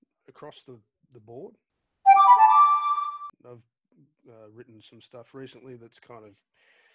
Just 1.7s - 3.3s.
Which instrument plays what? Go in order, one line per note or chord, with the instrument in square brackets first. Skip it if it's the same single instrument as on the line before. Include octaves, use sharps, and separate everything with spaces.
[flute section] G5
D6
B5
A5
D6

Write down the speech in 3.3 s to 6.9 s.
I've uh, written some stuff recently that's kind of